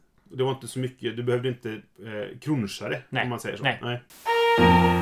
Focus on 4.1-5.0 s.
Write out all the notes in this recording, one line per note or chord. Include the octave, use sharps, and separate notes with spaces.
A#4
F2